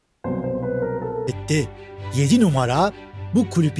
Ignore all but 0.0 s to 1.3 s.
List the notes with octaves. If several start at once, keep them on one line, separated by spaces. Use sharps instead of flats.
C2 B2 F#3 C5
C5
B4
A#4
A4